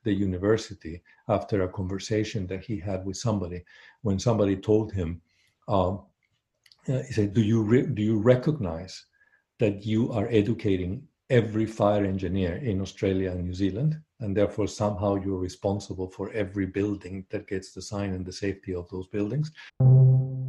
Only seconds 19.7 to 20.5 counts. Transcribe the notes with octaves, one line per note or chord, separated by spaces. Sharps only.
C3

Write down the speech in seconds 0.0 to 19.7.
the university after a conversation that he had with somebody when somebody told him, um, uh, he said, "Do you re- do you recognize that you are educating every fire engineer in Australia and New Zealand, and therefore somehow you're responsible for every building that gets designed and the safety of those buildings?"